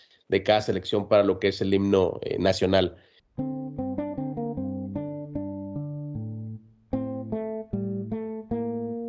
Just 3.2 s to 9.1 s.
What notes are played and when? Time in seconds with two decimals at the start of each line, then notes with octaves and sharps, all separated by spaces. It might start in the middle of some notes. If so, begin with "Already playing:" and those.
3.38 D3 C4
3.78 G2 C4
3.98 D4
4.17 D3 C4
4.37 A#3
4.57 G2 C4
4.96 D3 D4
5.35 G2 D4
5.76 D3
6.15 A2
6.93 A2 C4
7.32 A3
7.73 A2 G3
8.12 A3
8.51 A2 A#3